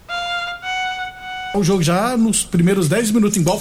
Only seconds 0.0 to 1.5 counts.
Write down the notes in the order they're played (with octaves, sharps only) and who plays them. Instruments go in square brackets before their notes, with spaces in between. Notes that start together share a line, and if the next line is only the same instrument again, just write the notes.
[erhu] F5
F#5
F#5